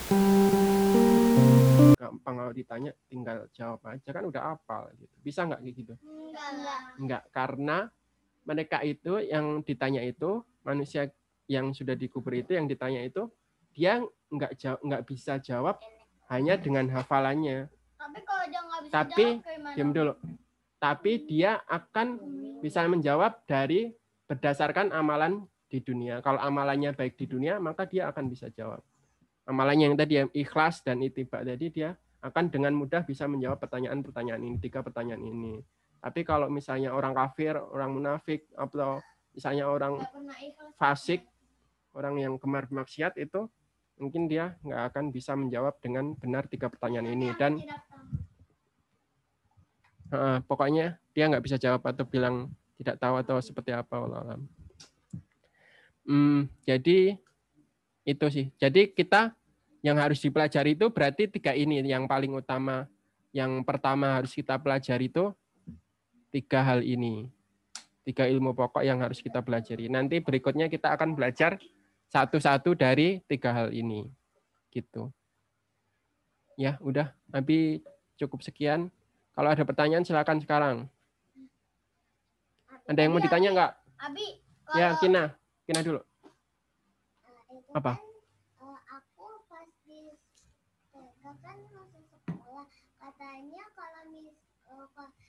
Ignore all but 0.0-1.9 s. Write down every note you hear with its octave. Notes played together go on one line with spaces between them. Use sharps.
G3
G3
A#3
C3
D4